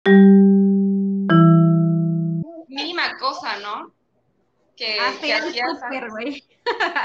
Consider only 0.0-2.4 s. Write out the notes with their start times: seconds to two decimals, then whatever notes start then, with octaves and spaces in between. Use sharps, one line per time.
0.06 G3 G4
1.30 E3 E4